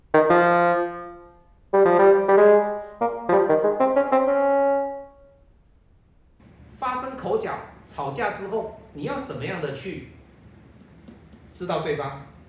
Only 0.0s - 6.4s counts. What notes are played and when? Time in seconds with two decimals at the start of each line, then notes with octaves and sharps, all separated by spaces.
0.14 D#3
0.30 F3
1.73 G3
1.85 F3
1.99 G3
2.28 G3
2.37 G#3
3.01 A#3
3.29 F3
3.32 G3
3.49 D#3
3.64 G#3
3.80 C4
3.96 C#4
4.12 C4
4.27 C#4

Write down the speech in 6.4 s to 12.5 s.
发生口角、吵架之后，你要怎么样的去知道对方